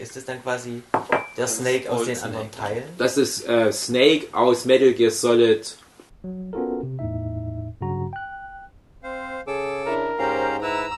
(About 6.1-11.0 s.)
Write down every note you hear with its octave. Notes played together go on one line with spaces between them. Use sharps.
F#3
B3 C#4 F4 F#4 A4 A#4
C3
E2 A2 D#4 E5
G2 C#3 F#3 F#4 A#5
G5 F#6
C4 C5 F5
C#3 G#4 A4 D6 E6
D4 E4 A#4
G#2 C#4 G4 C5 F5 A#5
E4 B4 A#5 E6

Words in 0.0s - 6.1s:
Ist das dann quasi der Snake aus den Snake. anderen Teilen? Das ist äh, Snake aus Metal Gear Solid